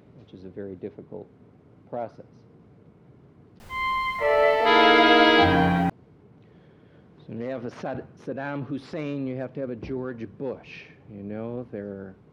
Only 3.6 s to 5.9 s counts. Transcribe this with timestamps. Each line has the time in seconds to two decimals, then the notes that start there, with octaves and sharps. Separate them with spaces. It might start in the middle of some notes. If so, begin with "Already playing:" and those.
3.72 C6
4.21 A4 D5 E5
4.65 A#3 D#4 E4 G#4 F5
5.37 F2 C#3 G5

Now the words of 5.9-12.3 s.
So you have a Saddam Hussein, you have to have a George Bush. You know, they're